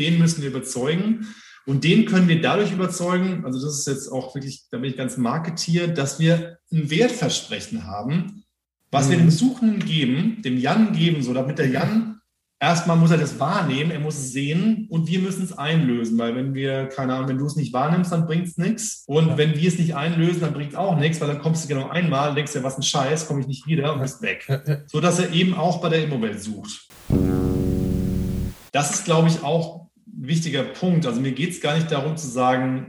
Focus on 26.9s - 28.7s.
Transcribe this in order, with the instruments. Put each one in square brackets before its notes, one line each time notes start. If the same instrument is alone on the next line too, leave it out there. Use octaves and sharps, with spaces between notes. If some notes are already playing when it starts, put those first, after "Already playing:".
[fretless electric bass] D1 C#2 F#2